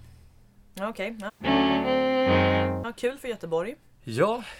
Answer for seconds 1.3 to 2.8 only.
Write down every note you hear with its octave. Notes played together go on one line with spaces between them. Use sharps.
D2 D3 F#3 A3 C#4
C4
F#2 D#3 G#3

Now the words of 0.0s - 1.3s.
Okej, okay.